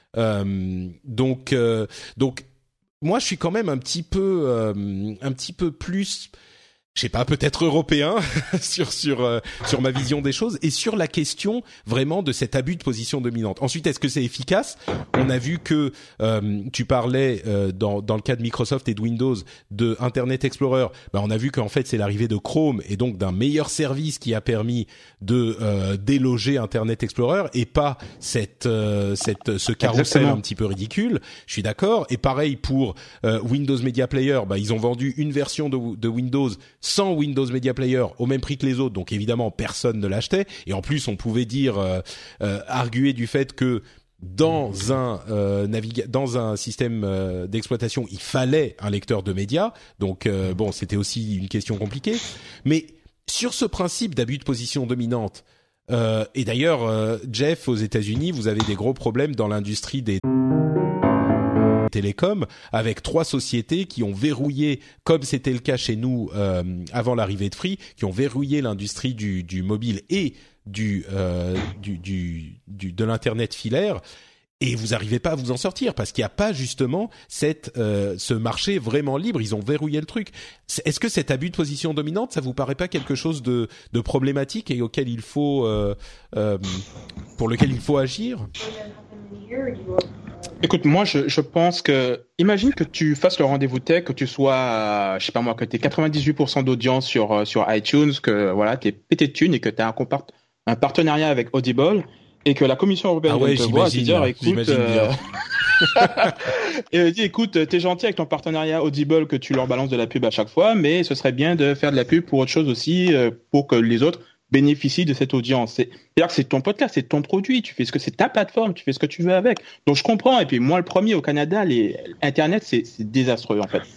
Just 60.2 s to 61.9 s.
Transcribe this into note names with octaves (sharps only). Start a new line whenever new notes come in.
C3
D#3
F#3
A1
A1
A2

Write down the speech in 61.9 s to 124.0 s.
télécoms avec trois sociétés qui ont verrouillé, comme c'était le cas chez nous euh, avant l'arrivée de Free, qui ont verrouillé l'industrie du, mobile et euh, du- de l'internet filaire. Et vous n'arrivez pas à vous en sortir parce qu'il n'y a pas justement cette euh, ce marché vraiment libre. Ils ont verrouillé le truc. Est-ce que cet abus de position dominante, ça vous paraît pas quelque chose de, de problématique et auquel il faut euh, euh, pour lequel il faut agir? Écoute, moi, je, je pense que, imagine que tu fasses le rendez-vous tech, que tu sois, je sais pas moi, que tu 98% d'audience sur, euh, sur iTunes, que voilà, t'es pété de thunes et que tu as un, un partenariat avec Audible et que la Commission européenne Ah ouais, te voir et te dire, là, écoute, euh, et dit, écoute, t'es gentil avec ton partenariat Audible que tu leur balances de la pub à chaque fois, mais ce serait bien de faire de la pub pour autre chose aussi, euh, pour que les autres bénéficient de cette audience. C'est- C'est-à-dire que c'est ton podcast, c'est ton produit, tu fais ce que c'est ta plateforme, tu fais ce que tu veux avec. Donc je comprends. Et puis moi, le premier au Canada, les Internet, c'est c'est désastreux en fait.